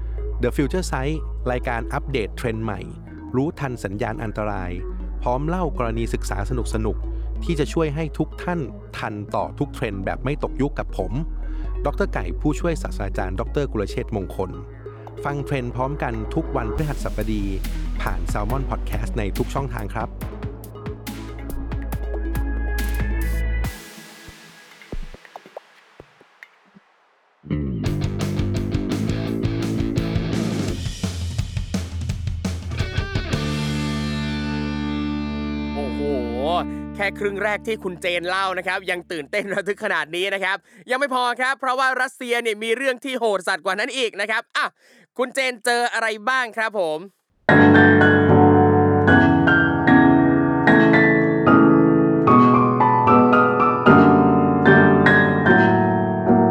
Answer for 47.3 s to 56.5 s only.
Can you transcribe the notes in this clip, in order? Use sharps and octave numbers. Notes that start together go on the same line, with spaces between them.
G2 D3 F#3 A3 G#6 A#6
G6 A6
F#6 G#6
G2 D3 F#3 A3
E2 C#3 E3 F#6 G#6
F6 G6
E2 C#3 E3 G#6 A#6
C#3 E3 A3 G#6 A#6
A6 B6
C#3 E3 A3 D#6 F6
B2 G#3 B3 C#6 D#6
C6 D6
A5 B5
B2 G#3 B3 D6 E6
D#6 F6
D6 E6
F#2 D3 G3 A#3 D#6 F6
F#2 D3 G3 A#3 G6 A6
G#6 A#6
A2 F#3 A#3 G6 A6
A2 F#3 A#3